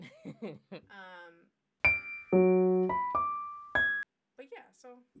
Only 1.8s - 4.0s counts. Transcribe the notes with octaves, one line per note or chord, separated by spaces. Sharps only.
D7
F#3
B5
D6
G#6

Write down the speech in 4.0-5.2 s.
but yeah, so